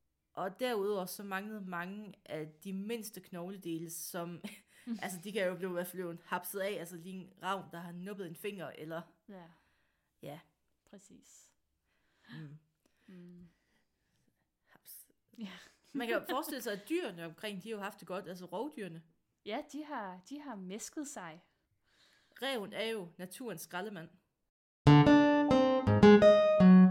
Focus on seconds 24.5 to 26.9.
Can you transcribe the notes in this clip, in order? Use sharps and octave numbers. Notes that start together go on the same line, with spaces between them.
D3
D4
C4
G#2
G#3
D#5
F#3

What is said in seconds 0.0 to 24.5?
Og derudover så manglede mange af de mindste knogledele, som, altså de kan jo blive i hvert fald hapset af, altså lige en ravn, der har nuppet en finger, eller, Ja, ja, præcis. mm, Mm. haps. Ja. Man kan jo forestille sig, at dyrene omkring, de har jo haft det godt, altså rovdyrene. Ja, de har, de har mæsket sig. Reven er jo naturens skraldemand.